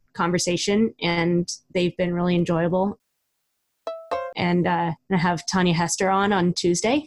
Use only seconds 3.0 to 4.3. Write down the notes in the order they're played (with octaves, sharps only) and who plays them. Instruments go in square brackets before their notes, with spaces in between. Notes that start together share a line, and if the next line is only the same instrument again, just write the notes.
[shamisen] E5
[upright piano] C5 [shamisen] C#5 F5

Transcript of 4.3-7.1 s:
And uh, i have Tanja Hester on on tuesday.